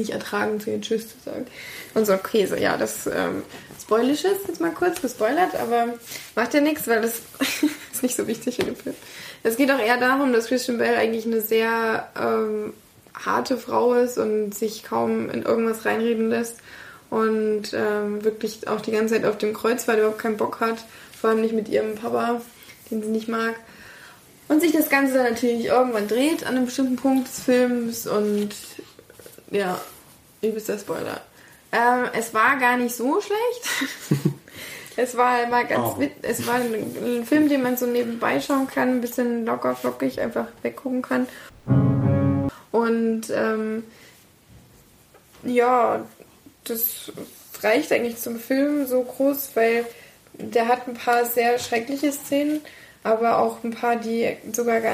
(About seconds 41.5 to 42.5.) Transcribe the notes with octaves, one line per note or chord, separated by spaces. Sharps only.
F#1 D2 A2 C3 G#3 C#4
G2 C#3 C#4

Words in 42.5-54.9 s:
Und ähm, ja, das reicht eigentlich zum Film so groß, weil der hat ein paar sehr schreckliche Szenen, aber auch ein paar, die sogar gar